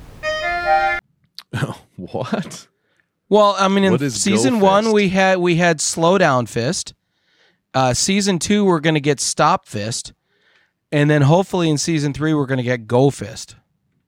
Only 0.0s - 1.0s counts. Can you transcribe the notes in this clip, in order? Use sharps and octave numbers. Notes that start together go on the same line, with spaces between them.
D#5
F4 F5
D#5 G5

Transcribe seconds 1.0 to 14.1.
what? Well, I mean, in What season one we had we had Slowdown Fist. Uh, season two we're gonna get Stop Fist, and then hopefully in season three we're gonna get Go Fist.